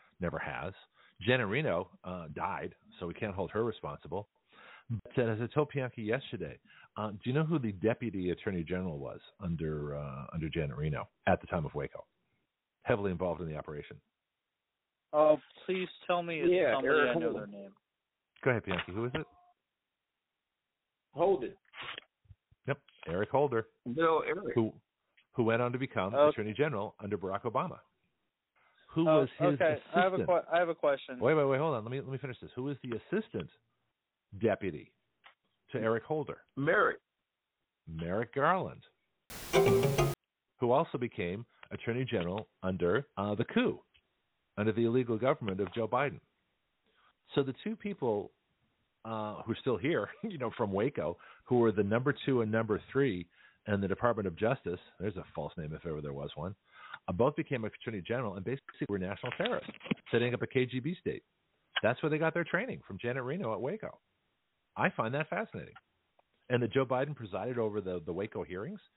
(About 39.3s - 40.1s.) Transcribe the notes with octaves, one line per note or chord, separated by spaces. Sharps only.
F4 G4 B4 C5 E5 F#5
A#1 G2
C#3
C#2 F4 E5 D#6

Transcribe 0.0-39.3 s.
never has. Janet Reno uh, died, so we can't hold her responsible. But as I told Pianki yesterday, uh, do you know who the deputy attorney general was under uh, under Janet Reno at the time of Waco? Heavily involved in the operation. Oh, please tell me it's yeah, somebody Eric I know Holder. their name. Go ahead, Pianki. Who is it? Hold it. Yep, Eric Holder, No, Eric. who who went on to become Oh. attorney general under Barack Obama. Who Oh, was his okay, assistant? I have a que- I have a question. Wait, wait, wait. Hold on. Let me let me finish this. Who is the assistant deputy to Eric Holder? Merrick. Merrick Garland,